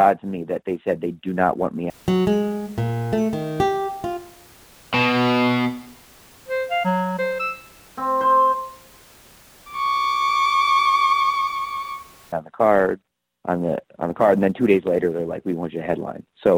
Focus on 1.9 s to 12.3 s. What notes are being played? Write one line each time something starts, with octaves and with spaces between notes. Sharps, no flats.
F#3
G#3
A#2
A3
D#3
G4
F4
B2
C5
F5
F#3
C5
E6
C4
C5
C#6 D6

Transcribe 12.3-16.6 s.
on the card on the on the card, and then two days later they're like, we want you to headline. So